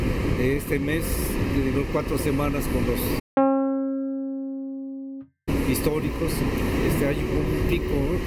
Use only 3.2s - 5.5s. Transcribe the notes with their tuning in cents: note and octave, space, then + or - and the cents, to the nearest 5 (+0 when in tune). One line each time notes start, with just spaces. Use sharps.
C#4 -45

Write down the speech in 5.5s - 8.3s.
históricos, este, hay un pico ¿no?